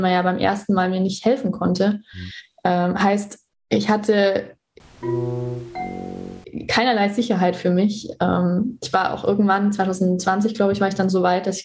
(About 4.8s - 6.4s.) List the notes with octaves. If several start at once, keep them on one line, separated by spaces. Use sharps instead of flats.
B2 F4
F#1 F#5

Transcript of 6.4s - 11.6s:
keinerlei Sicherheit für mich. Ähm, ich war auch irgendwann 2020, glaube ich, war ich dann so weit, dass ich